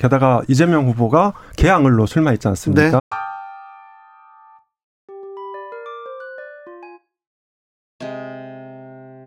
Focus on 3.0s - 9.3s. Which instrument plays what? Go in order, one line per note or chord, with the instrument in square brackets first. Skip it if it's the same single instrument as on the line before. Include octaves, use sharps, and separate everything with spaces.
[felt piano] G5 A5 D6 D#6 F6 G6
[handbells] G4
G4
B5
D5
A#4
D6
C5
F#6
D5
F4
G#5
[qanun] C3 G#3